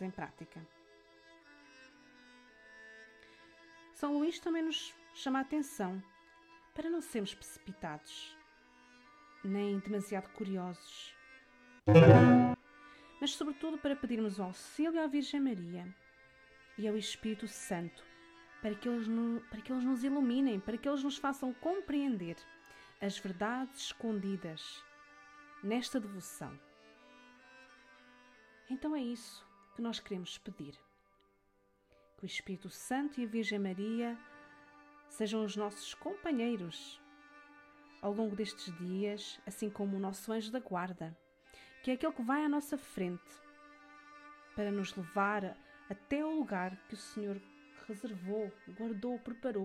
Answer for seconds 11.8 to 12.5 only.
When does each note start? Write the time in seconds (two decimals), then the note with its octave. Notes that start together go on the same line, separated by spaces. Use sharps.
11.88 G#2
11.94 E3
12.01 C3
12.07 A2
12.14 B3